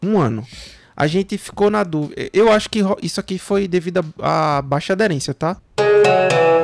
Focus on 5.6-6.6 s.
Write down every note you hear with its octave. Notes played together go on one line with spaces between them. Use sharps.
G#3
F#3
E3